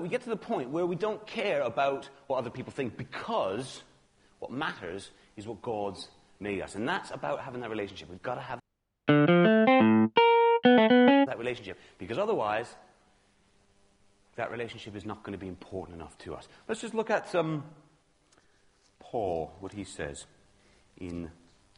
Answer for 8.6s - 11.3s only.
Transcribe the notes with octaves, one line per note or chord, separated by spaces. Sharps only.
D3
F3
A3
C4
A2
A#4
B3
A3
B3
C#4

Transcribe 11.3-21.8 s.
that relationship because otherwise, that relationship is not going to be important enough to us. Let's just look at um, Paul, what he says in